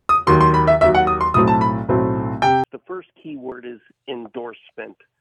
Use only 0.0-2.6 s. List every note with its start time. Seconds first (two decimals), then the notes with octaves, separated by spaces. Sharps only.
0.09 D#6
0.27 D#2 D#3 F#3 C6
0.41 C6
0.54 B5
0.67 E5
0.81 D#2 D#3 F#3 E5
0.95 F#5
1.07 D#6
1.21 C6
1.34 B1 A2 F#3 A3 C4 D#6
1.48 A5
1.61 B5
1.89 B1 A2 F#3 A3 C4
2.42 C3 G5